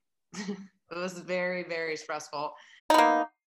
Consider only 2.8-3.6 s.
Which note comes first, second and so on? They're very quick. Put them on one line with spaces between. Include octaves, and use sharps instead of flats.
D#4 B3 A#3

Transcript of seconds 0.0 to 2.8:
it was very, very stressful.